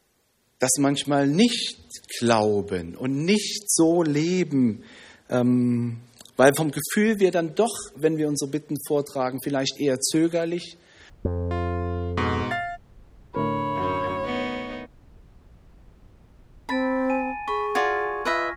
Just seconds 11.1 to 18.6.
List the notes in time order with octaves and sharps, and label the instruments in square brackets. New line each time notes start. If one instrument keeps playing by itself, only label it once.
[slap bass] F2
[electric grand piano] F4
G#2 B2
F5 A6
[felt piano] A2 D3 A#4 [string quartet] C#5 [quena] B5
[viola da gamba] F#2
B3 D#4
[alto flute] C4 [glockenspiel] A5 A6 D7 [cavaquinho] B5
[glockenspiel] G#5 D#7
[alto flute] G#4 [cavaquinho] B5 [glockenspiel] C#6
[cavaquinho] F4 F#4 D5 [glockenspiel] G#6
[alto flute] F4 [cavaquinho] B4 D#5 E5 [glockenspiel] F6 A#6 B6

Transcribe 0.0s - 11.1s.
das manchmal nicht glauben und nicht so leben, ähm, weil vom Gefühl wir dann doch, wenn wir unsere Bitten vortragen, vielleicht eher zögerlich